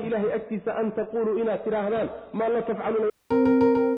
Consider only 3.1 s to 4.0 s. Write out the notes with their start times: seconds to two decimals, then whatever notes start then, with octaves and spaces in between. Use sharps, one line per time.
3.30 C4 A#4
3.45 A#4
3.61 A#4
3.75 A#4